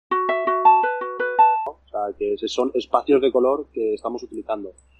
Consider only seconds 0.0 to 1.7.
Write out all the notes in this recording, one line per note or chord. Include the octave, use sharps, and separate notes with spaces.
F#4
E5
F#4
A5
B4
F#4
B4
A5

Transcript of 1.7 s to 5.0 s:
O sea, que son espacios de color que estamos utilizando.